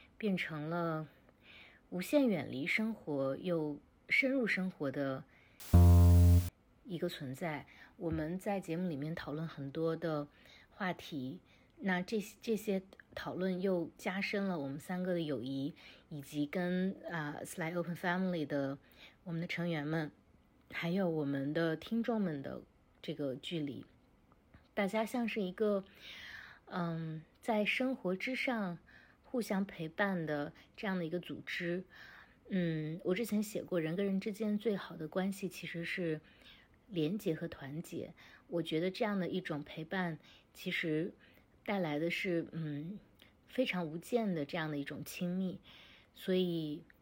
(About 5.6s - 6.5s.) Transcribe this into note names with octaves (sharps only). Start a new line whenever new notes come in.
F2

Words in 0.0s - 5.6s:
变成了无限远离生活又深入生活的